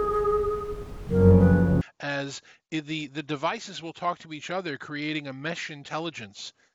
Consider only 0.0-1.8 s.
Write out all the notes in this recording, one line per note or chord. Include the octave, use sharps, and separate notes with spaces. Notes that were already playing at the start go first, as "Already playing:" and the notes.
Already playing: G#4
F#1 F2 C#3 A#4
B4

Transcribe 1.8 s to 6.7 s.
as the the devices will talk to each other, creating a mesh intelligence